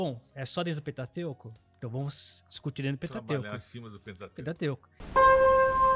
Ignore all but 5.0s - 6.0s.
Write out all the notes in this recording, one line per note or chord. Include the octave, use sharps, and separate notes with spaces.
C5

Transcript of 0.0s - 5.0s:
bom, é só dentro do Pentateuco? Então vamos discutir dentro do Pentateuco. Trabalhar acima do Pentateuco. Pentateuco.